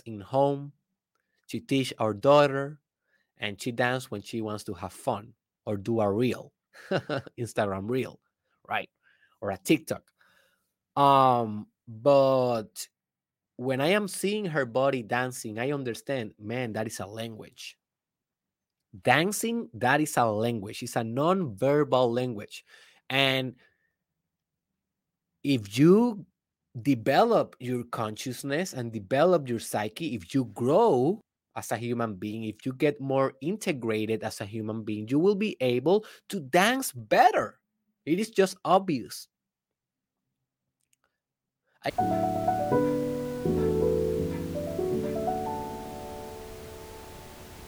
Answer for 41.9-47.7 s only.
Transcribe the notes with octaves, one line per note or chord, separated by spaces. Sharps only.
A2 F#3 D4 F#5
E5
F#5
E5
F#5
D5
D3 B3 D4 B4
E2 E3 A3 D4 F#4
A4
A4
B4
F#2 E3 B3
D5
E5
F#4
F#2 D3 F#3 A3 A4
D5
E5
F#5
A5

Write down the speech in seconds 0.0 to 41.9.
in home. She teach our daughter, and she dance when she wants to have fun or do a reel, Instagram reel, right, or a TikTok. Um, but when I am seeing her body dancing, I understand, man, that is a language. Dancing, that is a language. It's a non-verbal language, and if you develop your consciousness and develop your psyche, if you grow as a human being, if you get more integrated as a human being, you will be able to dance better. It is just obvious. I